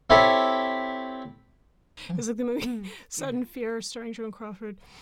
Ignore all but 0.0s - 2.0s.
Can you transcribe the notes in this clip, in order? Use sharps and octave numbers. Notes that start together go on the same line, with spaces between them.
C4 E4 G4 A4 C#5 E5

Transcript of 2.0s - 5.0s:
It's like the movie Sudden Fear, starring Joan Crawford,